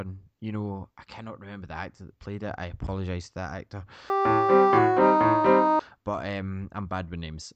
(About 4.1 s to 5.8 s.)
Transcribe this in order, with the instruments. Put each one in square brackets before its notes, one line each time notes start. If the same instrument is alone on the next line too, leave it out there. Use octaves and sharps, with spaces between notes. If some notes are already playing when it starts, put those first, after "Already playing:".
Already playing: [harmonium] G4
[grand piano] A2
G3 C4
[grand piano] A2 [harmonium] F#4
[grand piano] G3 C4 [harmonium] D#4
[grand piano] A2
G3 C4